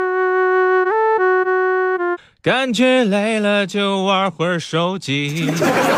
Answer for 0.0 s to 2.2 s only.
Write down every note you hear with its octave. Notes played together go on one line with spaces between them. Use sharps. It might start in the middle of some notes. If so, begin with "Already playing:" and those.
Already playing: F#4
F#4
A4
F#4
F#4
F4